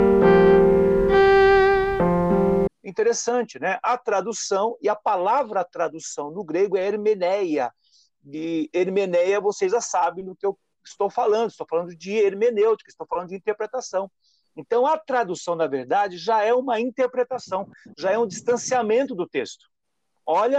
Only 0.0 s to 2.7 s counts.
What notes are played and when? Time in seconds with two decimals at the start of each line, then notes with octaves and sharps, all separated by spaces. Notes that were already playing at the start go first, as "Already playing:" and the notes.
Already playing: G3 A#3
0.22 F3 G4
1.10 G4
2.00 F3
2.30 G3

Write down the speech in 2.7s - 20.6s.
interessante, né? A tradução e a palavra tradução no grego é hermeneia, de hermeneia, vocês já sabem do que eu estou falando, estou falando de hermenêutica, estou falando de interpretação. Então, a tradução, na verdade, já é uma interpretação, já é um distanciamento do texto. Olha